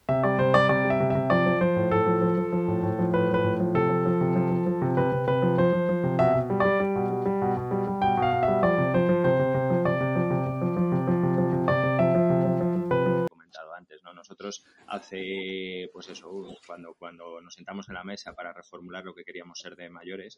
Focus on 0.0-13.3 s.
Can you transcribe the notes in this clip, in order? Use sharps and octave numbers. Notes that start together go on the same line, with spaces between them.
C3 E5
G3 D5
C3 C5
G3 D5
C3 D5
G3
E5
C3
C3 E5
F3 D5
F3
F3 C5
A2
A2 A4
F3
F3
F3
F3
A2
A2
F3
A2 B4
F3 B4
A2
F3
C3 A4
F3
F3
C3
F3
F3
F3
C3
C3 B4
C3
C3 B4
F3
F3 C5
F3
F3
C3
B2 E5
B2
G3
G3 D5
G3
B2
G3
G3
B2
B2
G3
G3
B2 G5
B2
F5
B2
E5
G3
F3 D5
C3
F3 C5
F3
C3 C5
C3
C3
F3
C3 D5
C3
F3
C3
C3
F3
F3
C3
F3
C3
F3
C3
C3 D5
C3
F3 E5
F3
C3
F3
F3
F3
C3 B4
F3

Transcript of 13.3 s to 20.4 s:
comentado antes, ¿no? Nosotros hace, pues eso, cuando, cuando nos sentamos en la mesa para reformular lo que queríamos ser de mayores